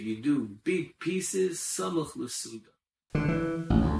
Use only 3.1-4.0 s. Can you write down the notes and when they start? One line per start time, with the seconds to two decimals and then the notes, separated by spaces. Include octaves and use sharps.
3.15 D3
3.28 E3
3.70 A1
3.82 D2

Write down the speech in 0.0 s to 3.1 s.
you do big pieces samach l'suda.